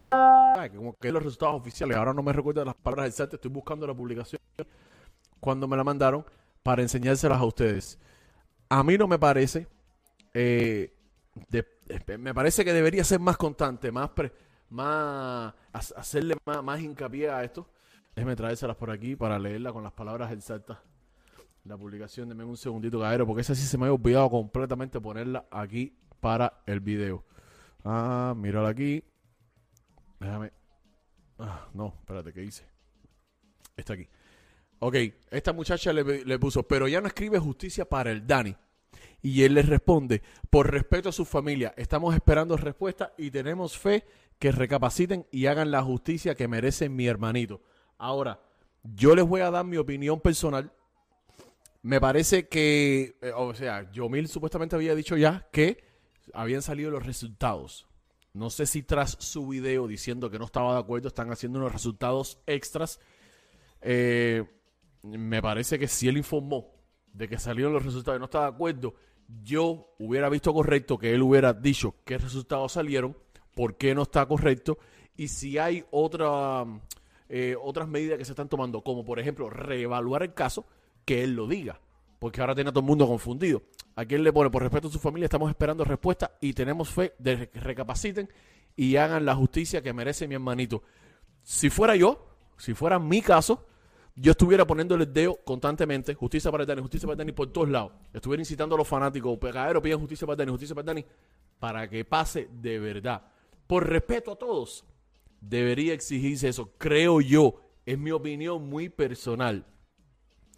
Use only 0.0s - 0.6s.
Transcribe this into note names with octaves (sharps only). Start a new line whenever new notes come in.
C4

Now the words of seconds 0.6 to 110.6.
Como que los resultados oficiales. Ahora no me recuerdo las palabras exactas, estoy buscando la publicación cuando me la mandaron para enseñárselas a ustedes. A mí no me parece eh, me parece que debería ser más constante, más, más hacerle más, hincapié a esto. Déjeme traérselas por aquí para leerla con las palabras exactas. La publicación, denme un segundito, cabrero, porque esa sí se me había olvidado completamente ponerla aquí para el video. Ah, mírala aquí. Déjame. Ah, no, espérate, ¿qué hice? Está aquí. Ok, esta muchacha le, le puso, pero ya no escribe justicia para el Dani. Y él le responde, por respeto a su familia, estamos esperando respuesta y tenemos fe que recapaciten y hagan la justicia que merece mi hermanito. Ahora, yo les voy a dar mi opinión personal. Me parece que, eh, o sea, Yomil supuestamente había dicho ya que habían salido los resultados. No sé si tras su video diciendo que no estaba de acuerdo están haciendo unos resultados extras. Eh, me parece que si él informó de que salieron los resultados y no estaba de acuerdo, yo hubiera visto correcto que él hubiera dicho qué resultados salieron, por qué no está correcto y si hay otra, eh, otras medidas que se están tomando, como por ejemplo reevaluar el caso, que él lo diga, porque ahora tiene a todo el mundo confundido. Aquí él le pone, por respeto a su familia, estamos esperando respuesta y tenemos fe de que recapaciten y hagan la justicia que merece mi hermanito. Si fuera yo, si fuera mi caso, yo estuviera poniéndole el dedo constantemente, justicia para el Dani, justicia para el Dani por todos lados, estuviera incitando a los fanáticos, pegadero, pidan justicia para el Dani, justicia para el Dani, para que pase de verdad. Por respeto a todos, debería exigirse eso, creo yo, es mi opinión muy personal.